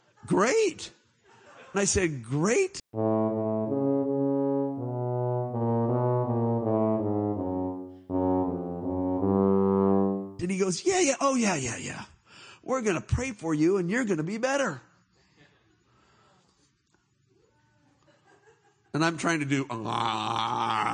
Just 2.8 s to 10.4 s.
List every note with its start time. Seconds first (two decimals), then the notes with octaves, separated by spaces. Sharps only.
2.94 A2
3.31 A2
3.68 C#3
4.04 C#3
4.78 B2
5.51 A#2
5.88 B2
6.25 A#2
6.61 A2
6.99 G#2
7.36 F#2
8.10 F#2
8.45 F2
8.83 F#2
9.19 G2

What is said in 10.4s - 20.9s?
And he goes, yeah, yeah, oh yeah, yeah, yeah. We're going to pray for you and you're going to be better. And I'm trying to do,